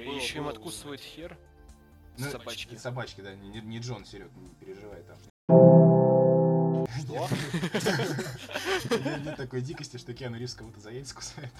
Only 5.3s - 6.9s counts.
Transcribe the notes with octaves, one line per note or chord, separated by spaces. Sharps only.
C3 E3 G3